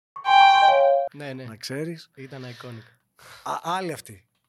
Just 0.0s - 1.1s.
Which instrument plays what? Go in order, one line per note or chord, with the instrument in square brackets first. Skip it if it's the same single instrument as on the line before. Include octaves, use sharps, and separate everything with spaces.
[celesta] C#6
[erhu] G5 [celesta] G#5 C6
[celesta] A#5 C#6
G#5 C6
D#5
C#5 F5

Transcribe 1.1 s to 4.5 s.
Ναι, ναι. Να ξέρεις. Ήταν iconic. Άλλοι αυτοί.